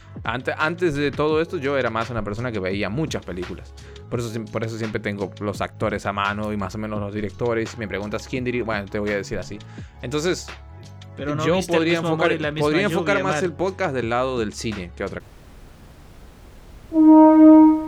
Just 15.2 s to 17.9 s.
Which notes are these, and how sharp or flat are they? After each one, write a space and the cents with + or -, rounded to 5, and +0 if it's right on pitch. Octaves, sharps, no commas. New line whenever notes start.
D#4 +5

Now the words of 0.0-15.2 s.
Antes, antes de todo esto yo era más una persona que veía muchas películas. Por eso, por eso siempre tengo los actores a mano y más o menos los directores. Me preguntas quién diría, bueno, te voy a decir así. Entonces, pero yo podría enfocar, podría enfocar más el podcast del lado del cine que otra